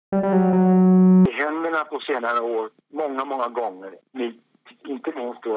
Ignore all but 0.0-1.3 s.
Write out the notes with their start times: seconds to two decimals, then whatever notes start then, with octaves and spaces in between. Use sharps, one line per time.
0.12 G3
0.23 G3
0.32 F#3
0.53 F#3